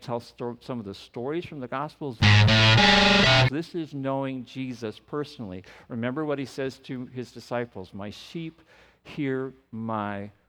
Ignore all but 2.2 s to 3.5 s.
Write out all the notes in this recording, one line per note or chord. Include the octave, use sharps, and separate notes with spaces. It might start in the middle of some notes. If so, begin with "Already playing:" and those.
G#2
A2
G3 G#4
B2 E5